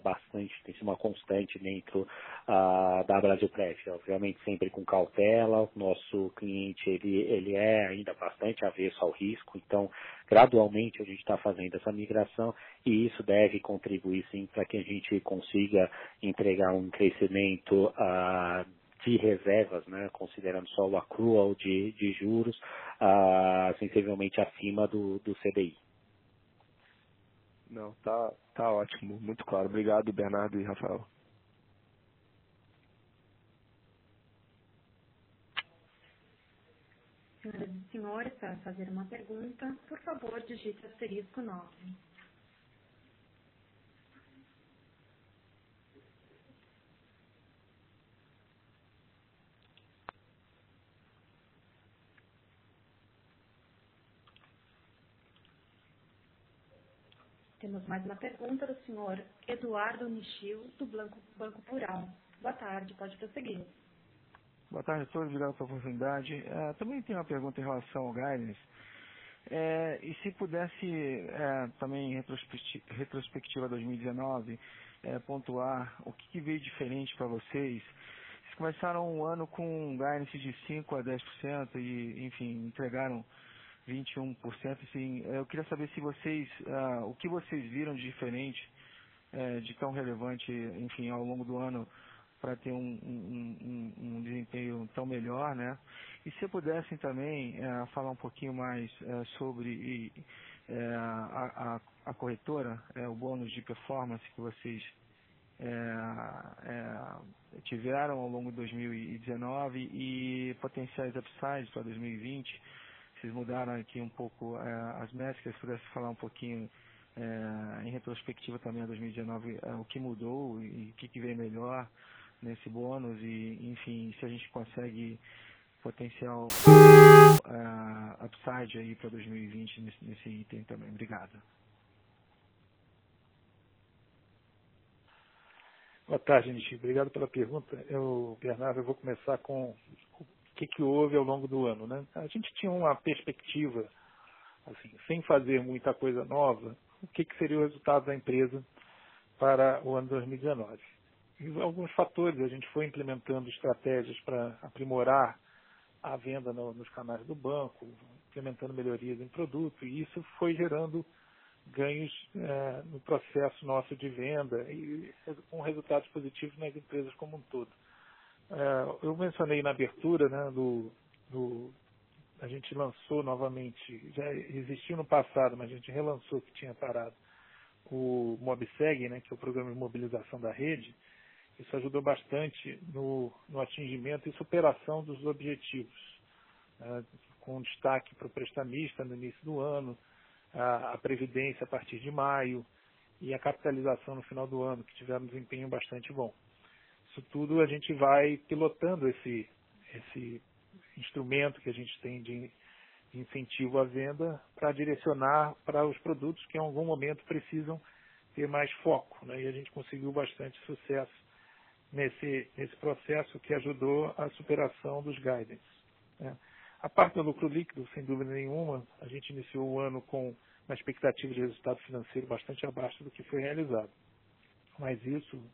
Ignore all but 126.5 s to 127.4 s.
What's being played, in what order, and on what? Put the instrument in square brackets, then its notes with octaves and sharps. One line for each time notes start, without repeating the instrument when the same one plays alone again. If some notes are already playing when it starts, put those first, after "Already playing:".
[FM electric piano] D#3 [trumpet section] G4 G#4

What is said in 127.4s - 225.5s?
uh, upside aí para 2020 nesse, nesse item também. Obrigado. Boa tarde, Nishi. Obrigado pela pergunta. Eu, Bernardo, eu vou começar com o que, que houve ao longo do ano. Né? A gente tinha uma perspectiva, assim, sem fazer muita coisa nova, o que, que seria o resultado da empresa para o ano 2019 alguns fatores. A gente foi implementando estratégias para aprimorar a venda no, nos canais do banco, implementando melhorias em produto, e isso foi gerando ganhos é, no processo nosso de venda e com resultados positivos nas empresas como um todo. É, eu mencionei na abertura né, do, do, a gente lançou novamente, já existiu no passado, mas a gente relançou que tinha parado o MobSeg, né, que é o programa de mobilização da rede, isso ajudou bastante no, no atingimento e superação dos objetivos, né, com destaque para o prestamista no início do ano, a, a, previdência a partir de maio e a capitalização no final do ano, que tiveram um desempenho bastante bom. Isso tudo a gente vai pilotando esse, esse instrumento que a gente tem de, de incentivo à venda para direcionar para os produtos que em algum momento precisam ter mais foco. Né? E a gente conseguiu bastante sucesso nesse, nesse processo que ajudou a superação dos guidance. Né? A parte do lucro líquido, sem dúvida nenhuma, a gente iniciou o ano com uma expectativa de resultado financeiro bastante abaixo do que foi realizado. Mas isso,